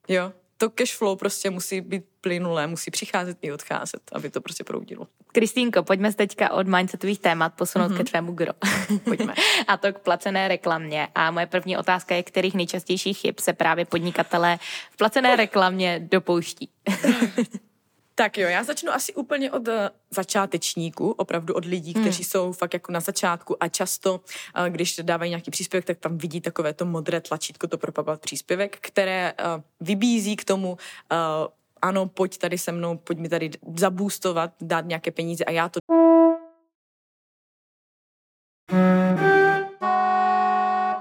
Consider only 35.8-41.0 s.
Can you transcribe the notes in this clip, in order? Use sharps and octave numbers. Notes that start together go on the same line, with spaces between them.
E4
F#3
G4
G#3 F#4